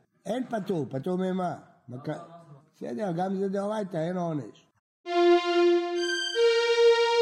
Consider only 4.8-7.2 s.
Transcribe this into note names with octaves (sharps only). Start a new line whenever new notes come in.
F4
G6
A#4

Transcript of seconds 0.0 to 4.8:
אין פטור, פטור ממה? בסדר, גם זה דאורייתא, אין עונש.